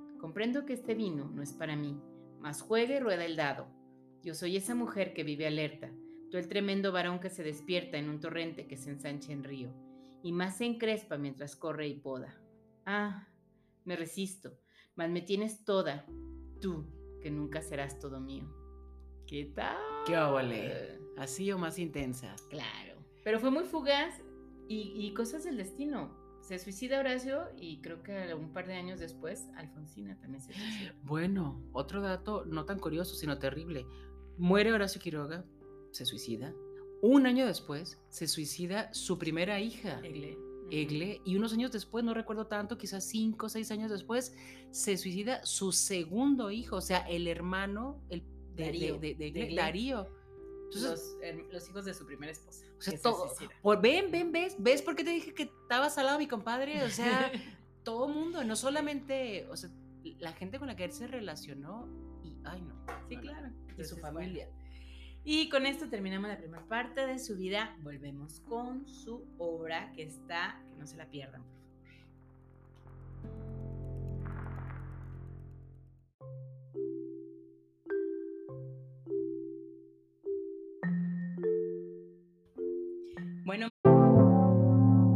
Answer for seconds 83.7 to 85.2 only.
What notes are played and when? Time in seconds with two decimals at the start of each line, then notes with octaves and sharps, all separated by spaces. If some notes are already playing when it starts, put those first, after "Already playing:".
83.85 C3 E3 A3 C4 G4
84.15 A2 F#3 C4